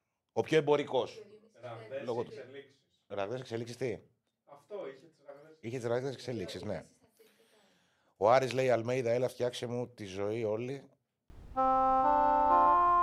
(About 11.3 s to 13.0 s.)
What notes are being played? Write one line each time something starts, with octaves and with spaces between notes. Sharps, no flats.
C4
D4
F4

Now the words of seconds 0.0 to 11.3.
ο πιο εμπορικός. Ραγδαίες Λόγω του. εξελίξεις. Ραγδαίε εξελίξεις τι; Αυτό είχε τις ραγδαίες Είχε τις ραγδαίε εξελίξεις, ναι. Ο Άρης λέει Αλμέιδα, έλα φτιάξε μου τη ζωή όλη.